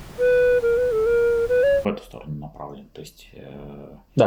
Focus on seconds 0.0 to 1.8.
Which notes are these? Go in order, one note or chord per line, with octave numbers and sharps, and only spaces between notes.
B4
A#4
B4
A4
A#4
B4
C#5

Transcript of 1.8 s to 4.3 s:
эту сторону направлен, то есть... Э... Да,